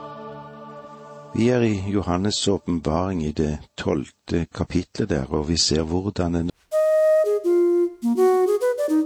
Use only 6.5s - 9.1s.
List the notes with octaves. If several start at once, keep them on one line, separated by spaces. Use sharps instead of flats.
D#5
G#4
F4
A#3
F#4
G#4
B4
D5
D#4